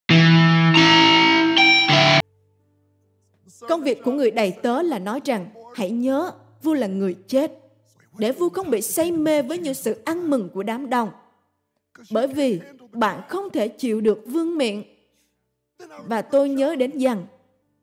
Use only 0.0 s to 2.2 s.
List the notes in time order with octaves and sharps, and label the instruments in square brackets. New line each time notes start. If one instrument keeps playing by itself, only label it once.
[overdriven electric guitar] E3
E4 A#5
G5
D3 E4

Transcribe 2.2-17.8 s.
công việc của người đầy tớ là nói rằng hãy nhớ vua là người chết để vua không bị say mê với những sự ăn mừng của đám đông bởi vì bạn không thể chịu được vương miệng và tôi nhớ đến rằng